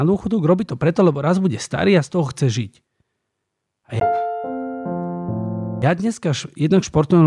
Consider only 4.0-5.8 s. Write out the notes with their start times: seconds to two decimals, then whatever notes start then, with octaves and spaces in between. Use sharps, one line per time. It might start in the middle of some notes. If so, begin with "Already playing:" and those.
4.01 A4 F5
4.44 C4
4.85 F3
5.28 A2